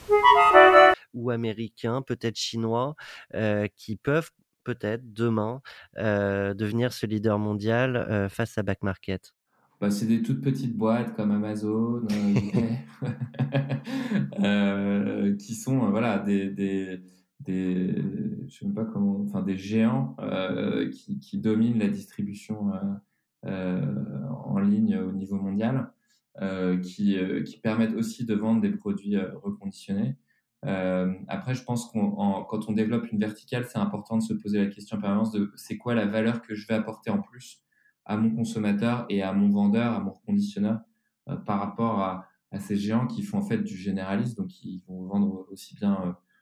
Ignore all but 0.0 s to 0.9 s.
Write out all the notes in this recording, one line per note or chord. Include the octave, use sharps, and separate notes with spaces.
G#4
A#5 B5 C#6
F5 A5 D#6
E4 F#4 D5
E4 F#4 D5 E6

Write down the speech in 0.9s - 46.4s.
ou américains, peut-être chinois, qui peuvent peut-être demain devenir ce leader mondial face à Back Market? Bah, c'est des toutes petites boîtes comme Amazon, euh, qui sont voilà des, des des je sais même pas comment enfin des géants euh, qui, qui, dominent la distribution euh, euh en ligne au niveau mondial euh, qui, euh, qui permettent aussi de vendre des produits reconditionnés. Après je pense qu'on quand on développe une verticale c'est important de se poser la question en permanence de c'est quoi la valeur que je vais apporter en plus à mon consommateur et à mon vendeur à mon reconditionneur par rapport à, à ces géants qui font en fait du généraliste donc ils vont vendre aussi bien